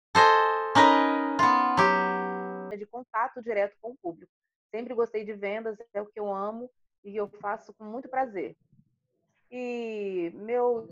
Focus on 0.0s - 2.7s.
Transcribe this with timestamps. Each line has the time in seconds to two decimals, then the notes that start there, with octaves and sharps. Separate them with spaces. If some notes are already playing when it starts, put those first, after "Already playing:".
0.15 A4 C5 D#5 G#5
0.75 C#4 D#4 A#4 B4 D#5
1.39 B3 F4
1.77 F#3 G4